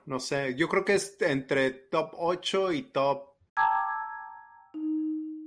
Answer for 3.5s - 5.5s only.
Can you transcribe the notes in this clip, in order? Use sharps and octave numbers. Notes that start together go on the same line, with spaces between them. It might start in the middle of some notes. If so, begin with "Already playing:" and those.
G5 A5 A#5 D6 E6 G#6
D#4